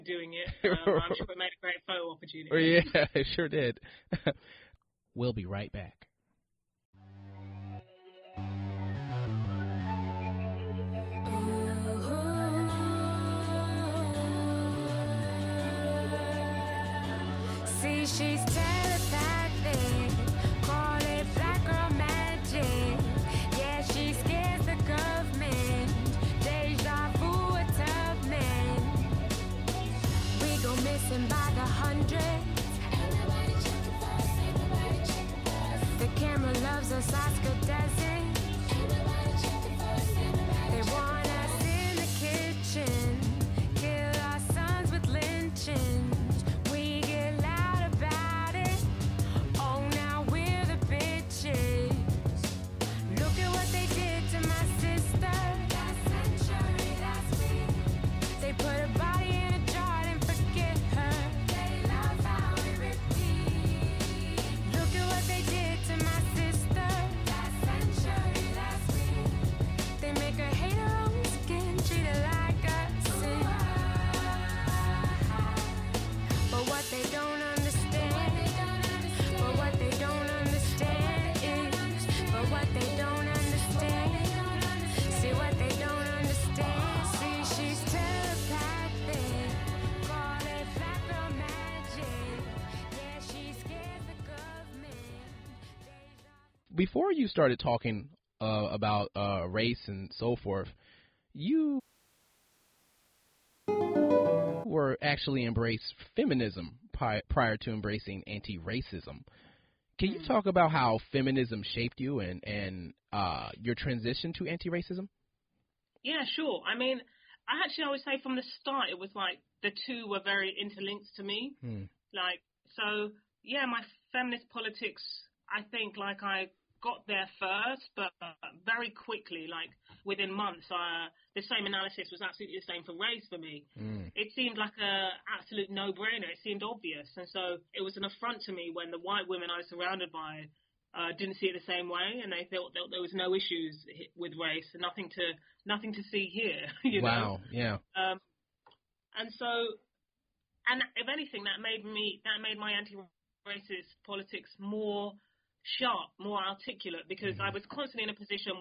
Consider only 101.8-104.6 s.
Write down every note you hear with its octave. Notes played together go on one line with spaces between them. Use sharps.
G#4
F4
D4
B4
E3
C#3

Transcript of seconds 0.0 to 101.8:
doing it. Um, I'm sure it made a great photo opportunity. Oh, yeah, it sure did. we'll be right back. See, she's loves us, Oscar started talking uh, about uh, race and so forth, you